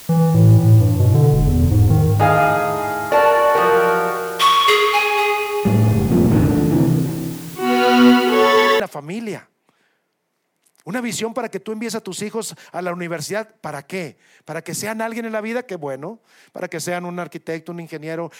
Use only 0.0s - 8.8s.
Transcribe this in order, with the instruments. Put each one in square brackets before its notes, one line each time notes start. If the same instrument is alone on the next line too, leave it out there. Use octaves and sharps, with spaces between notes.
[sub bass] E3
A2
A2
G2
B2
D3
E1
E2
G#2
D#3
[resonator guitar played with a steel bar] A2 [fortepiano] D#4 G#4 F5
[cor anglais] F#4 [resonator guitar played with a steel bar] A#4 A5 [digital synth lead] D5
[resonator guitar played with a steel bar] F3 F#3 G4 [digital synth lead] A#4
[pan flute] C#6
G#4
G#5
G#4
[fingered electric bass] A2 G3
F#1
E1 F2 A#2
A1 D2 B2 D#3
D3
C3 E3
[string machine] B3 B5 F6 [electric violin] F#4
[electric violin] A4 C#5 [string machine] B5 A6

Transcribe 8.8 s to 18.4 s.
la familia. Una visión para que tú envíes a tus hijos a la universidad. ¿Para qué? Para que sean alguien en la vida, qué bueno. Para que sean un arquitecto, un ingeniero,